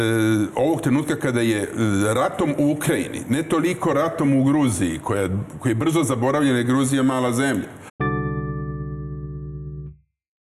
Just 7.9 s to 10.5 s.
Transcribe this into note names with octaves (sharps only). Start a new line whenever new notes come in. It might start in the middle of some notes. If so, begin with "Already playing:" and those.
C2 D3 F#4 D6 A6